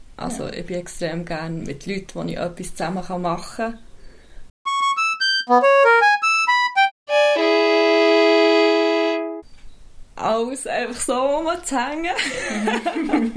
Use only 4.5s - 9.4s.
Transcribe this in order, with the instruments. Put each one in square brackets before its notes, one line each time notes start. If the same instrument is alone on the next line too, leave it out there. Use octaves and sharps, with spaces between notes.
[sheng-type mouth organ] C#6
C#6
E6
G6
B3
C#5
A#4
G#5
E6
B5
G5
[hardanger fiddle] D5 G#5
E4 G#4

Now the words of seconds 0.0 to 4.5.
Also ja. ich bin extrem gerne mit Leuten, die ich etwas zusammen machen kann.